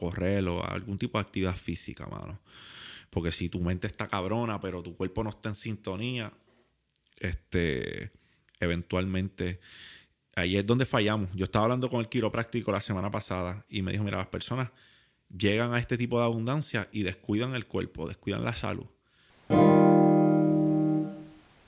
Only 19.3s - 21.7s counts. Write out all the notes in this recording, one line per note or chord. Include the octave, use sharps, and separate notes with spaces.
D#3 G3 F4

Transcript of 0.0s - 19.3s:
correr o algún tipo de actividad física, mano. Porque si tu mente está cabrona, pero tu cuerpo no está en sintonía, este, eventualmente ahí es donde fallamos. Yo estaba hablando con el quiropráctico la semana pasada y me dijo, mira, las personas llegan a este tipo de abundancia y descuidan el cuerpo, descuidan la salud.